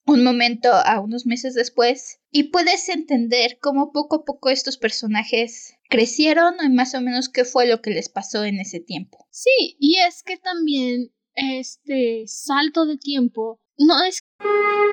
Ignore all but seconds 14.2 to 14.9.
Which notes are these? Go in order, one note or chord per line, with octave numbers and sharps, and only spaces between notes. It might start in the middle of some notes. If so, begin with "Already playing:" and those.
G#4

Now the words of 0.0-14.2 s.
un momento a unos meses después y puedes entender cómo poco a poco estos personajes crecieron y más o menos qué fue lo que les pasó en ese tiempo. Sí, y es que también este salto de tiempo no es